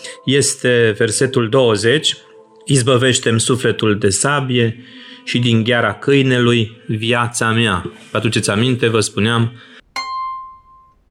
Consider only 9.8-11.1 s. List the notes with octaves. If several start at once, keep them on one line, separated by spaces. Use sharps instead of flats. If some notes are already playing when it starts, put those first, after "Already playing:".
C6